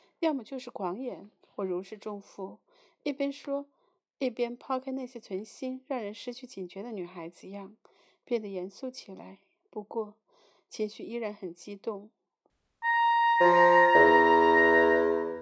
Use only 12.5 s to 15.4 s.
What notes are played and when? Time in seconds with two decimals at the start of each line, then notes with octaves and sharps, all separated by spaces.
12.84 A#5
13.40 F3
13.95 E2